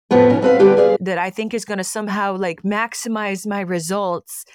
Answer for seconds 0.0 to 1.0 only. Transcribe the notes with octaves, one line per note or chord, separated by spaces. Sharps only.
F2 A2 F3 B3 B4
B2 D#3 C#4
C4 B4 F5
D3 G3 G4 B4
G#4 D5 F5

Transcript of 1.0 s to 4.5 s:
that I think is going to somehow like maximize my results.